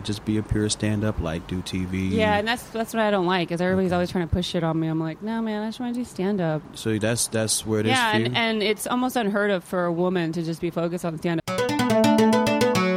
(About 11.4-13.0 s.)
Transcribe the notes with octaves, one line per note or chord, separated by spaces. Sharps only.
F#3
B3
D4
B3
A3
D4
A3
B3
D4
B3
F#3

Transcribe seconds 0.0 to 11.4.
just be a pure stand-up, like do TV. Yeah, and that's that's what I don't like. Is everybody's always trying to push shit on me. I'm like, no, man, I just want to do stand up. So that's that's where it is Yeah, for you. and, and it's almost unheard of for a woman to just be focused on stand